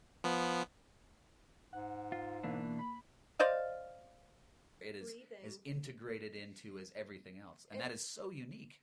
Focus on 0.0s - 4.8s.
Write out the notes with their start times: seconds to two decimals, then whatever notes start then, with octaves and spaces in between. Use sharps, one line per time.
0.24 F3 B3
1.73 G#2 F#5
2.12 F4
2.43 B2 E3 A#3 D4
2.79 B5
3.39 C5 D5 D#5 F5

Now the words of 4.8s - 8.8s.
It is breathing. is integrated into as everything else, and, And- that is so unique.